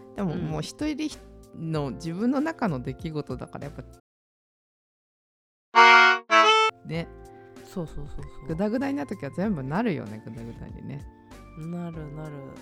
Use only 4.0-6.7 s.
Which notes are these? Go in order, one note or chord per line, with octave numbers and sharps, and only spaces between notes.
A#3 F#4 A#4
A3 E4
A4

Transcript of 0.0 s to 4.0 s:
でももう一人の自分の中の出来事だからやっぱ